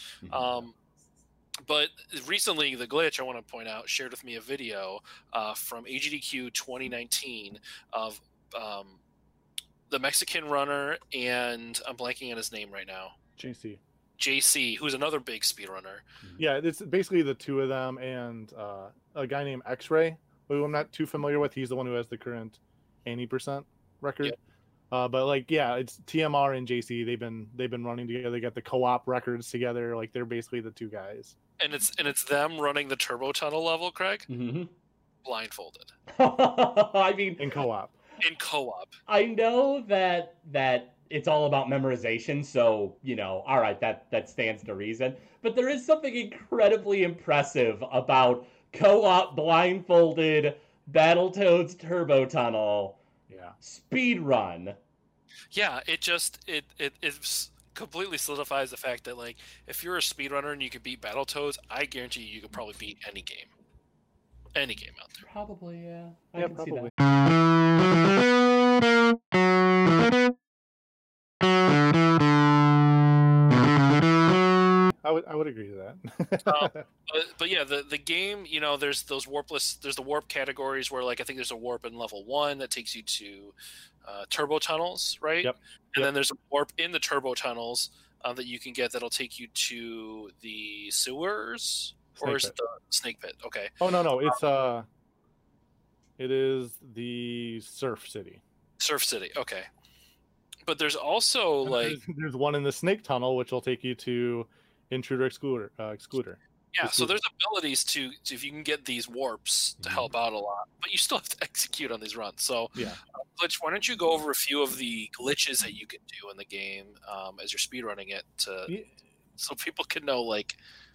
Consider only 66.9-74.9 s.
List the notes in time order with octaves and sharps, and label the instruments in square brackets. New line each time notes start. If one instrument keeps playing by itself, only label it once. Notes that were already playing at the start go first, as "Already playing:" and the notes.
[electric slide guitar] C#3
E3
F#3
E3
G3
B3
A#3
F#3
E3
A#3
B3
F#3
D3
E3
D3
B2
D3
C#3
D3
E3
F#3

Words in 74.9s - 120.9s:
that. I would I would agree to that. Um, But, but yeah, the the game, you know, there's those warpless, there's the warp categories where like I think there's a warp in level one that takes you to uh, turbo tunnels, right? Yep. And Yep. then there's a warp in the turbo tunnels uh, that you can get that'll take you to the sewers, or is pit. it the snake pit? Okay. oh no no, it's uh, it is the Surf City. Surf City. Okay. but there's also like there's, there's one in the snake tunnel, which will take you to intruder excluder. Uh, excluder. yeah, so there's abilities to, to if you can get these warps to Mhm. help out a lot, but you still have to execute on these runs. So Yeah. glitch, why don't you go over a few of the glitches that you can do in the game um, as you're speedrunning it to Yeah. so people can know like